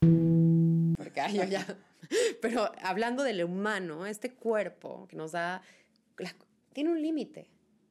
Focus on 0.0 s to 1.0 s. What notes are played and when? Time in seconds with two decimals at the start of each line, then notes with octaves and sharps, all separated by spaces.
0.02 E3